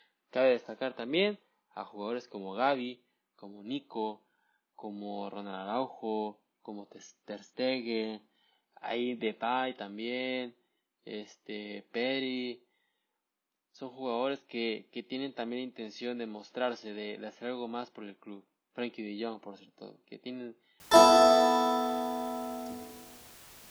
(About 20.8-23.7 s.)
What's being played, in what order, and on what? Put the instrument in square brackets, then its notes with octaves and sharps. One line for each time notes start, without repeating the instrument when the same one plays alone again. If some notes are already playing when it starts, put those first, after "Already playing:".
[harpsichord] B3 E4 A4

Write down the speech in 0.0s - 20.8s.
Cabe destacar también a jugadores como Gaby, como Nico, como Ronald Araujo, como Ter Stegen, hay Depay también, este, Peri, son jugadores que, que tienen también intención de mostrarse, de, de, hacer algo más por el club. Frankie de Jong, por cierto, que tienen